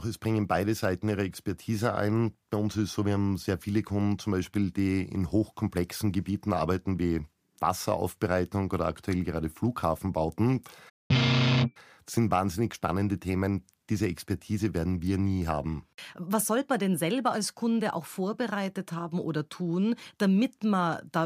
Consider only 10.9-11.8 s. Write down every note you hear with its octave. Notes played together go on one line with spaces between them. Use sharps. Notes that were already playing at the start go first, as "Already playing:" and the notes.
C3 A#3